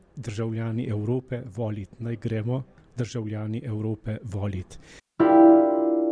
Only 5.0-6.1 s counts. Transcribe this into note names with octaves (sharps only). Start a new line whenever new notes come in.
D4 E4 F4 G4 A#4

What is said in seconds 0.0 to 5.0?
državljani Evrope voliti, naj gremo. Državljani Evrope voliti.